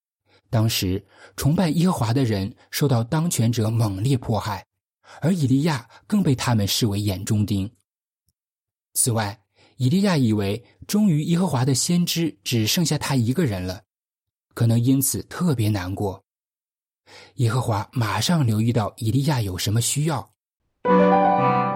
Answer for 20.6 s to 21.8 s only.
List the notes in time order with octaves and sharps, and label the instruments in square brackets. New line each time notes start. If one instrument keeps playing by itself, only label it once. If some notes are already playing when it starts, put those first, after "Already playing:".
[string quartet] F#3 B3 D4 F#4 [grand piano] B4
[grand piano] D5
G5
F#5
[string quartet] C3 G3 B3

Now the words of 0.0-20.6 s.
当时崇拜耶和华的人受到当权者猛烈迫害，而以利亚更被他们视为眼中钉。此外，以利亚以为忠于耶和华的先知只剩下他一个人了，可能因此特别难过。耶和华马上留意到以利亚有什么需要，